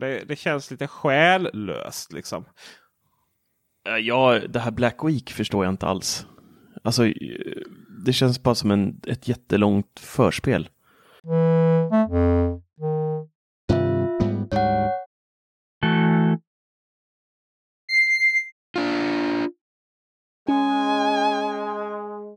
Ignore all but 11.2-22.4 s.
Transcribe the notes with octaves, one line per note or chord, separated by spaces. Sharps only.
E3
A3
F2
D#3
G2 C3 D#3 F4 E5
G#2 G3 B3
D2 G#2 G3 C#5 F#5
E3 A3 F#4 A4
C7
D4 F4
G#3 C#4 G#5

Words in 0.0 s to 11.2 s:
Det, det känns lite själlöst. Liksom. Ja, det här Black Week förstår jag inte alls. Alltså, det känns bara som en, ett jättelångt förspel.